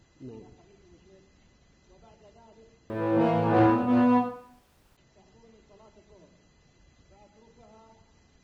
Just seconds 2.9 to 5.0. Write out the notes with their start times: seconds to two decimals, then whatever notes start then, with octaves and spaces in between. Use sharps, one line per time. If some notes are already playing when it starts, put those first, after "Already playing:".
Already playing: A2
2.98 E3
3.15 E3 A#3
3.33 A2
3.50 A#2 B3
3.68 A#2
3.85 A#2 B3